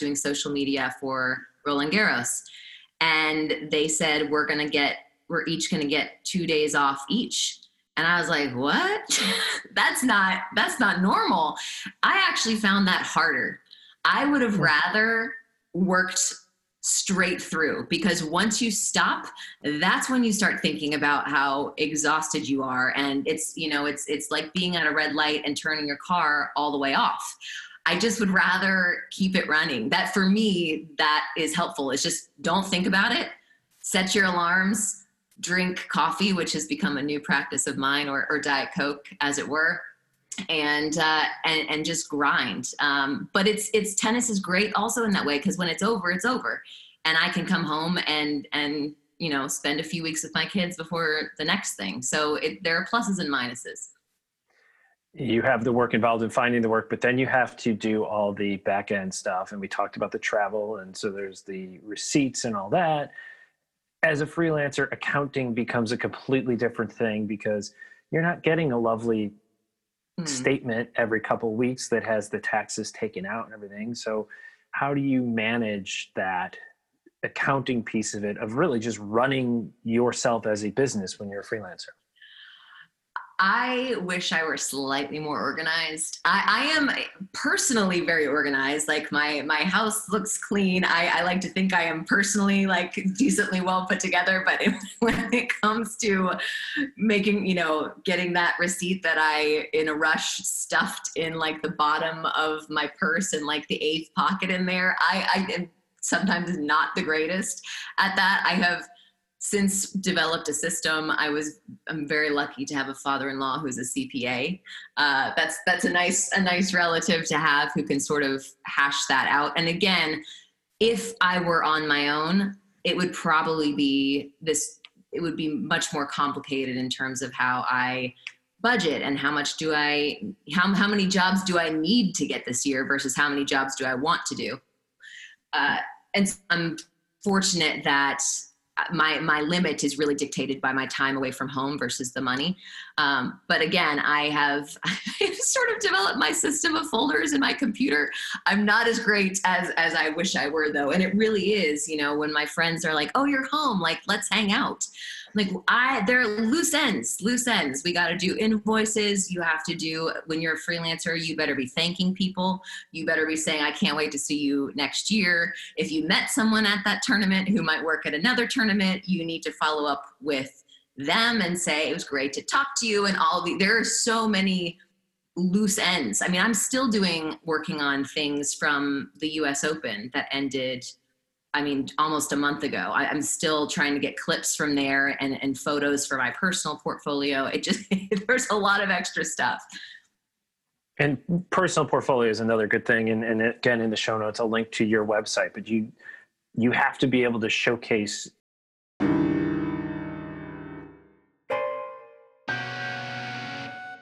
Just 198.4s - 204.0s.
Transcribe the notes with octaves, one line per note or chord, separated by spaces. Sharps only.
C#2 G2 D#3 E3
A#4 C5 D5 G#5 B5 C6
B2 A#3 C#4 F#5 G6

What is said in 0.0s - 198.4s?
doing social media for Roland Garros, and they said we're going to get we're each going to get 2 days off each. And I was like, "What? that's not that's not normal." I actually found that harder. I would have hmm. rather worked straight through because once you stop that's when you start thinking about how exhausted you are and it's you know it's it's like being at a red light and turning your car all the way off I just would rather keep it running. That for me, that is helpful. It's just don't think about it. Set your alarms, drink coffee, which has become a new practice of mine, or, or Diet Coke, as it were, and uh, and and just grind. Um, but it's it's tennis is great also in that way because when it's over, it's over, and I can come home and and you know spend a few weeks with my kids before the next thing. So it, there are pluses and minuses you have the work involved in finding the work, but then you have to do all the back end stuff. And we talked about the travel, and so there's the receipts and all that. As a freelancer, accounting becomes a completely different thing because you're not getting a lovely mm. statement every couple weeks that has the taxes taken out and everything. So, how do you manage that accounting piece of it of really just running yourself as a business when you're a freelancer? I wish I were slightly more organized. I, I, am personally very organized. Like my my house looks clean. I, I like to think I am personally like decently well put together. But when it comes to making, you know, getting that receipt that I in a rush stuffed in like the bottom of my purse and like the eighth pocket in there, I, I am sometimes not the greatest at that. I have since developed a system i was i'm very lucky to have a father-in-law who's a cpa uh, that's that's a nice a nice relative to have who can sort of hash that out. And again if i were on my own it would probably be this it would be much more complicated in terms of how i budget and how much do i how, how many jobs do i need to get this year versus how many jobs do i want to do? Uh, and i'm fortunate that my my limit is really dictated by my time away from home versus the money. Um, but again, I have sort of developed my system of folders in my computer. I'm not as great as as I wish I were though, and it really is. You know, when my friends are like, "Oh, you're home, like let's hang out," like I there are loose ends, loose ends. We got to do invoices. You have to do when you're a freelancer. You better be thanking people. You better be saying, "I can't wait to see you next year." If you met someone at that tournament who might work at another tournament, you need to follow up with them and say it was great to talk to you. And all the there are so many loose ends. I mean, I'm still doing working on things from the U.S. Open that ended I mean, almost a month ago. I, am still trying to get clips from there and, and photos for my personal portfolio. It just, there's a lot of extra stuff. And personal portfolio is another good thing. And, and again, in the show notes, I'll link to your website, but you, you have to be able to showcase